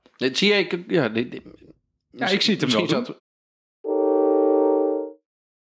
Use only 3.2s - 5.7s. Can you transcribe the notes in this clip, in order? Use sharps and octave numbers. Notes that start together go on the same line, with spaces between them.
D#4 G4 A4 A#4 C#5